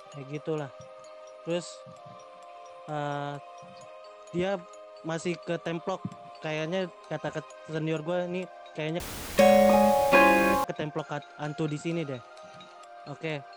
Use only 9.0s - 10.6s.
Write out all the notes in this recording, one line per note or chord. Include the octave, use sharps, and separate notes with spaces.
G#3 C#5 D5 F#5
G#5 D#6
G3 C#4 E4 F4 C5 C6 G#6 D#7